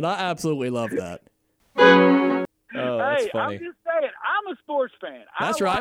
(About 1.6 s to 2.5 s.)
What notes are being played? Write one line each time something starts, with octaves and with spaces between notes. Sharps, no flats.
F#3 C#4 G#4 B4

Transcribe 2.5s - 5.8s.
oh, that's hey, funny. I'm just saying, I'm a sports fan. That's I right.